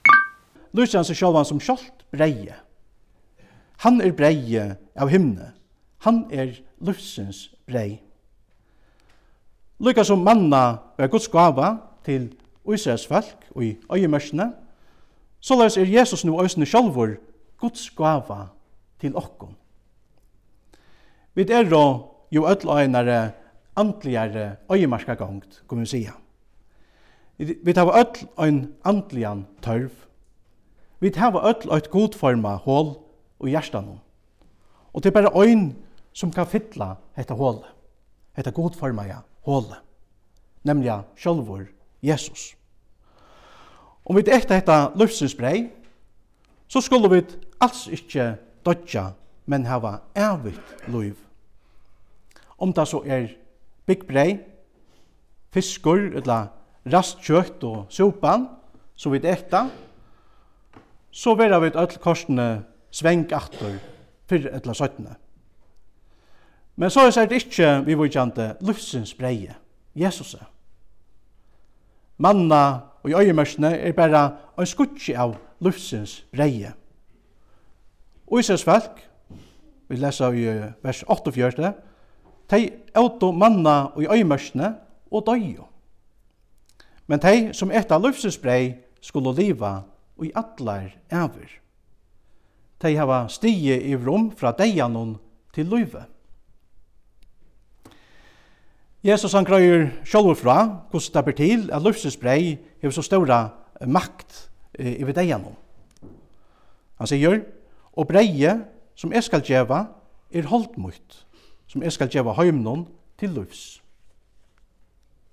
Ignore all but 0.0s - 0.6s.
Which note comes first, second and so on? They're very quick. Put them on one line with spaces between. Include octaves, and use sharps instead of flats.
C#7 D6 G6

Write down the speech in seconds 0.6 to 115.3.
lyser han seg sjálvan som sjálft breie. Han er breie av himne. Han er lufsens brei. Lykka som manna var Guds gava til Israels folk og i øyemørsene, Så lærst er Jesus nu òsne sjálfur Guds gava til okkom. Vi er jo öll øynare andligare øyemarska gongt, kom vi sija. Vi tar öll ein andlian tørv. Vi tar öll eit godforma hål og hjertan. Og det er bare øyn som kan fylla hetta hålet. Hetta godforma ja, hålet. Nemlig sjálfur Jesus. Jesus. Om vi etter hetta løfsens brei, så skulle vi alls ikkje dodja, men hava evigt liv. Om det så er big brei, fiskur, eller rastkjøtt og sopan, så vi etta, så vera vi öll korsene sveng atter fyrr etla søttene. Men så er det ikkje vi vore kjente livsins breie, Jesus. Manna og i øyemørsene er bare en skutsi av luftsins breie. Og Israels folk, vi leser i vers 48, de auto manna og i øyemørsene og døyo. Men de som etta luftsins brei skulle liva og i atlar æver. De hava stige i rom fra deianon til løyve. Jesus han grøyer sjálfur fra hvordan det blir til at løftesbrei hever så ståra makt i ved deg Han sier, og breie som jeg skal djeva er holdt mot, som jeg skal djeva heimnon til løfts.